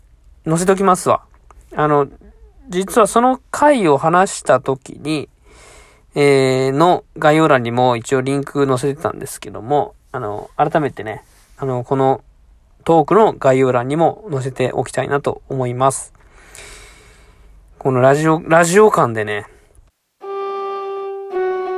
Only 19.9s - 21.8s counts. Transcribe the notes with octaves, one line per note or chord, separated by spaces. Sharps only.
G4
F#4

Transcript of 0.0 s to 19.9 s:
載せときますわ。あの、実はその回を話した時に、えー、の概要欄にも一応リンク載せてたんですけども、あの、改めてね、あの、このトークの概要欄にも載せておきたいなと思います。このラジオ、ラジオ間でね、